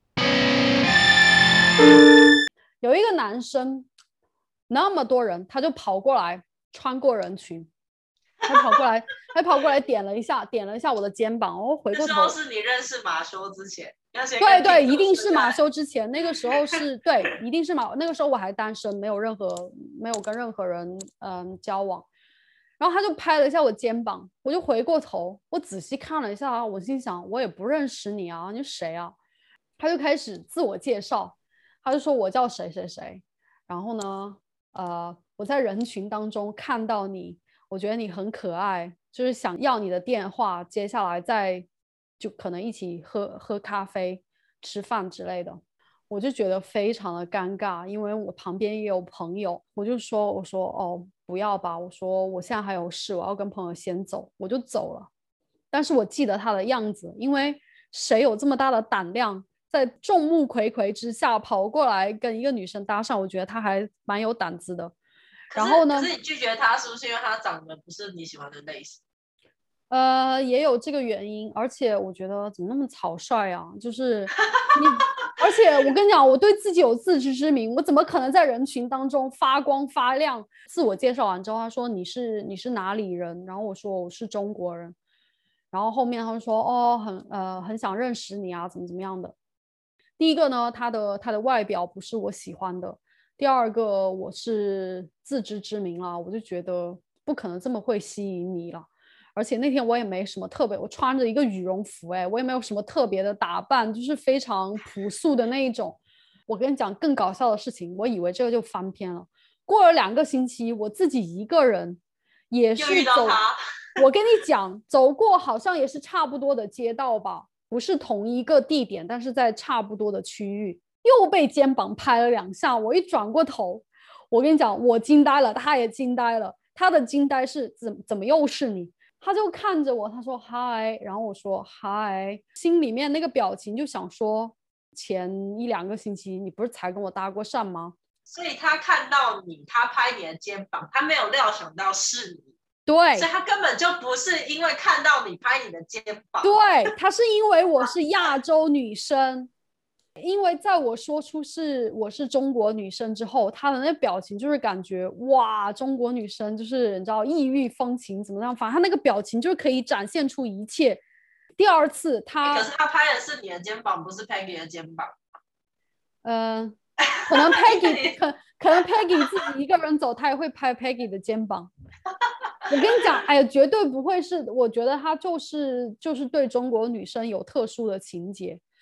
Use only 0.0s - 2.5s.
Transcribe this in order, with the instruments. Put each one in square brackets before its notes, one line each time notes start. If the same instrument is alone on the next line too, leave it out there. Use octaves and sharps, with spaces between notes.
[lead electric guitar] B3 C#4
[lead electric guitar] F3 G4 [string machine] A6
[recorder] D4 [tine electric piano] A4 A#4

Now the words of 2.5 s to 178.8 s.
有一个男生，那么多人，他就跑过来，穿过人群，他跑过来，他跑过来点了一下，点了一下我的肩膀，我回过头，是你认识马修之前，对对，一定是马。修之前，那个时候是对，一定是马，那个时候我还单身，没有任何，没有跟任何人嗯交往。然后他就拍了一下我肩膀，我就回过头，我仔细看了一下，我心想我也不认识你啊，你谁啊？他就开始自我介绍，他就说我叫谁谁谁，然后呢，呃，我在人群当中看到你，我觉得你很可爱，就是想要你的电话，接下来再就可能一起喝喝咖啡、吃饭之类的。我就觉得非常的尴尬，因为我旁边也有朋友，我就说我说哦。不要吧，我说我现在还有事，我要跟朋友先走，我就走了。但是我记得他的样子，因为谁有这么大的胆量，在众目睽睽之下跑过来跟一个女生搭讪？我觉得他还蛮有胆子的。然后呢？可是你拒绝他，是不是因为他长得不是你喜欢的类型？呃，也有这个原因，而且我觉得怎么那么草率啊？就是你，而且我跟你讲，我对自己有自知之明，我怎么可能在人群当中发光发亮？自我介绍完之后，他说你是你是哪里人？然后我说我是中国人。然后后面他就说哦，很呃很想认识你啊，怎么怎么样的？第一个呢，他的他的外表不是我喜欢的；第二个，我是自知之明了，我就觉得不可能这么会吸引你了。而且那天我也没什么特别，我穿着一个羽绒服，哎，我也没有什么特别的打扮，就是非常朴素的那一种。我跟你讲更搞笑的事情，我以为这个就翻篇了。过了两个星期，我自己一个人也是走，我跟你讲，走过好像也是差不多的街道吧，不是同一个地点，但是在差不多的区域，又被肩膀拍了两下。我一转过头，我跟你讲，我惊呆了，他也惊呆了。他的惊呆是怎怎么又是你？他就看着我，他说嗨，然后我说嗨，心里面那个表情就想说，前一两个星期你不是才跟我搭过讪吗？所以他看到你，他拍你的肩膀，他没有料想到是你，对，所以他根本就不是因为看到你拍你的肩膀，对，他是因为我是亚洲女生。因为在我说出是我是中国女生之后，她的那表情就是感觉哇，中国女生就是你知道异域风情怎么样？反正她那个表情就是可以展现出一切。第二次她，可是她拍的是你的肩膀，不是 Peggy 的肩膀。嗯，可能 Peggy 可可能 Peggy 自己一个人走，她也会拍 Peggy 的肩膀。我跟你讲，哎呀，绝对不会是，我觉得他就是就是对中国女生有特殊的情节。